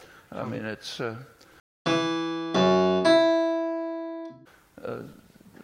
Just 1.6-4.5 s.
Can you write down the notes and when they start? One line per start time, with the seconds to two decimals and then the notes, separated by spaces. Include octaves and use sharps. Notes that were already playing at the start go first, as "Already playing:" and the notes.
1.86 E3
2.55 F#2
3.05 E4